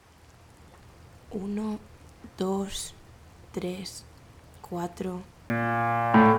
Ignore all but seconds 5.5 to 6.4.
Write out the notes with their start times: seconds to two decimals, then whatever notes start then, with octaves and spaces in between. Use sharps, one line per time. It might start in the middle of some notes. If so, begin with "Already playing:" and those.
Already playing: A#2
6.14 A2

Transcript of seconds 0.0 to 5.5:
1, 2, 3, 4,